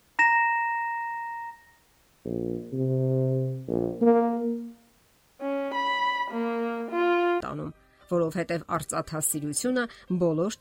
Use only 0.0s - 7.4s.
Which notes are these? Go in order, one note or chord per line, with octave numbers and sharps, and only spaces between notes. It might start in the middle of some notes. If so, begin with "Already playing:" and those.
A#5 A#6 E7
A#1
C3
A#1
A#3
C#4
B5
A#3
F4